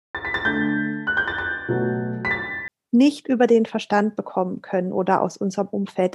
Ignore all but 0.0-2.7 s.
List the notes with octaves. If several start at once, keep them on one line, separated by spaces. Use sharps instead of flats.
A6
B6
A6
D3 A3 G6
F#6
G6
A6
A6
B2 F#3 A3
B6
A6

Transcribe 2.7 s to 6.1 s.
nicht über den Verstand bekommen können oder aus unserem Umfeld.